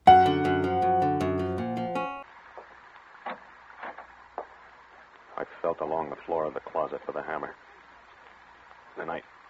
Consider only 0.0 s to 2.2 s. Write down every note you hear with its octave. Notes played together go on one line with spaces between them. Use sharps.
F#2 F#5
D3
F#2
F3
F#2
D3
F#2
F3
A#2
F3
C#4